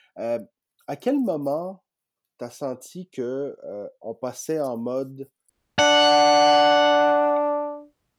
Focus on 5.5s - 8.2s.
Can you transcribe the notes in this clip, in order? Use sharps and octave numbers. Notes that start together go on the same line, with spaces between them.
D4 F#5